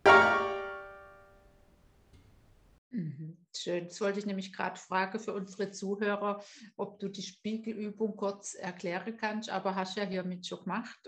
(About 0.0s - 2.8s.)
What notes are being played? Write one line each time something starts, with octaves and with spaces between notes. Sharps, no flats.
G4 D5 F5 A#5 C#6